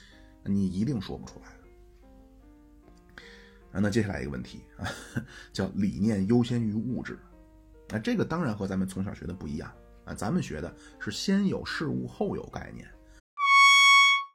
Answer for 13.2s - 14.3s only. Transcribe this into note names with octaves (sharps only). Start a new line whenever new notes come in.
C#6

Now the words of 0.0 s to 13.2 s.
你一定说不出来。啊，那接下来一个问题啊，叫理念优先于物质。那这个当然和咱们从小学的不一样啊，咱们学的是先有事物后有概念，